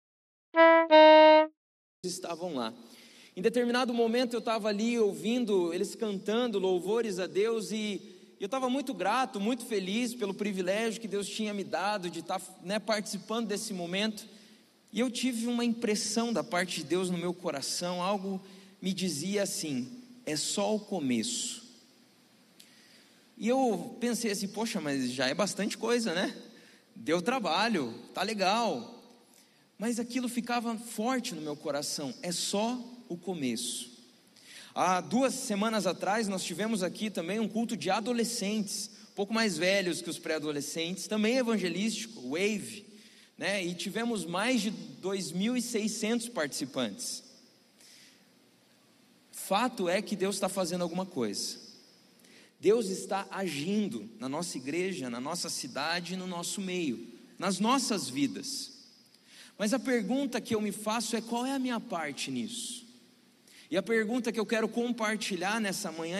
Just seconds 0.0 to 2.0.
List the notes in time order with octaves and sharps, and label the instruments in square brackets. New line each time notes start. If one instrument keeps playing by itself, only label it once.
[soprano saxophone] E4
D#4